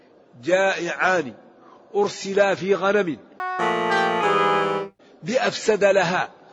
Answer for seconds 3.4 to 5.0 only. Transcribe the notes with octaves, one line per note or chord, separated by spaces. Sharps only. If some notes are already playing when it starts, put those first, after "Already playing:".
Already playing: F#4
A#2 F3 A3
G4
G#2 E3 G3 G#4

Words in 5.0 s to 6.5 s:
بأفسد لها.